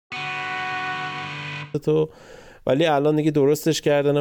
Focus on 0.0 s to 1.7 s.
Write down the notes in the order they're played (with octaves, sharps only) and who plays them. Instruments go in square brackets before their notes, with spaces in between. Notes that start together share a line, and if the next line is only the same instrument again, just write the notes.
[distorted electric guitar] D3 B3 [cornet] F#4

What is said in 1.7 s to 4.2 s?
تو. ولی الان دیگه درستش کردن